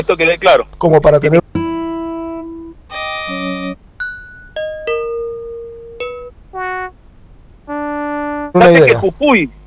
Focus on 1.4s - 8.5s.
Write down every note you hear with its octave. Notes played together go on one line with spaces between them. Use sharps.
E4
D#5 G5 D6
F#3 C#4 C#5
F#6
D#5
A#4
B4
F#4
D4